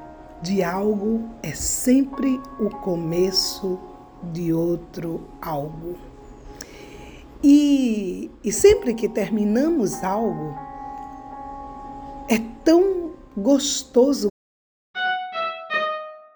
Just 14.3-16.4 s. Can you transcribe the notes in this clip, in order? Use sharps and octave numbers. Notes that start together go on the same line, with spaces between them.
F#5
E5
D#5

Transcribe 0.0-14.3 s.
de algo é sempre o começo de outro algo. E, e sempre que terminamos algo, é tão gostoso